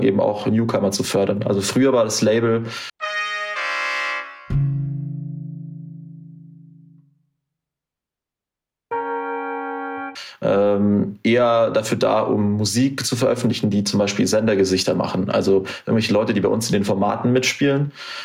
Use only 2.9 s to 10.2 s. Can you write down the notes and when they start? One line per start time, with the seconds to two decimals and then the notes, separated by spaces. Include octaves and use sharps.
3.01 G#3 D#5
3.56 C#4 E4 F#4 C5 D5
4.50 C#3 E3
8.91 C#4 A#4 G5 A#5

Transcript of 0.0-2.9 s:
eben auch Newcomer zu fördern. Also früher war das Label